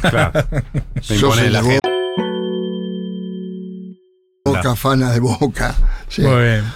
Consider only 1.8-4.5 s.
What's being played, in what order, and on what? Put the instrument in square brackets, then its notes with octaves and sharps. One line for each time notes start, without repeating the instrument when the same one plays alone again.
[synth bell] F#4 G7 [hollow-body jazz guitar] C5 E5 F#5
[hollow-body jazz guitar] F#3 A3 B4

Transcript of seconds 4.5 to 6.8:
Boca, fana de Boca. Sí. Muy bien.